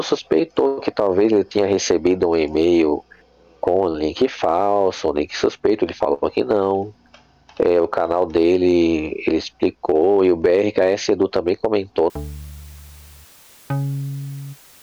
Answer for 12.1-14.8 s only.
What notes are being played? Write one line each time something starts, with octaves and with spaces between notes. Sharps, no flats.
D2
C#3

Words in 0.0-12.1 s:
suspeitou que talvez ele tinha recebido um e-mail com um link falso, um link suspeito, ele falou que não. É, o canal dele, ele explicou, e o BRKS Edu também comentou